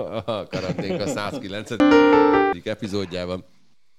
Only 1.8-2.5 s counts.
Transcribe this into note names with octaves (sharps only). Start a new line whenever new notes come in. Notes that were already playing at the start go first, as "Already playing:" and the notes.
Already playing: C4 D4
A#4
A4
G4